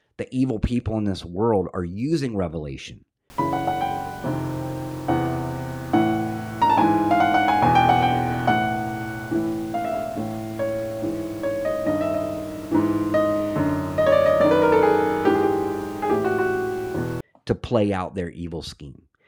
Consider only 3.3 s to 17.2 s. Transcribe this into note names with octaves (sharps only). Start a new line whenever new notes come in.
F#2 C#3 E3 B5
F#5
F#5
G5
F2 C3 D#3
E2 C3 E3 F#5
A2 E3 F#5
A#5
A5
G#2 E3 G#5
F5
F#5
F#5
G#5
E2 B2 G#5
G5
F#5
G5
A2 E3 F#5
A2 E3
F5
E5
F5
A2 E3
C#5
G#2 E3
C#5
D#5
G2 D#3 D#5
E5
D#5
G#2 E3
D#5
F#2 D3
D#5
C#5
D5
D#5
F#2 D#3 D5
B4
A#4
A4
G#4
G#2 E3 G4
G#4
G4
G#4
A2 E3 G4
F#4
F#4
E2 B2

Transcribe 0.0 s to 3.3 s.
the evil people in this world are using revelation